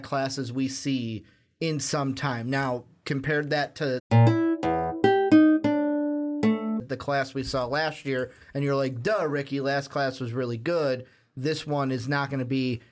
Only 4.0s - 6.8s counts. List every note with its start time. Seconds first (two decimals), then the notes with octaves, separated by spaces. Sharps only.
4.11 A#2
4.27 E4
4.63 E2
5.04 G4
5.32 D#4
5.64 D4
6.43 A3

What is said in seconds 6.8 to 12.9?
the class we saw last year, and you're like, duh, Ricky, last class was really good. This one is not going to be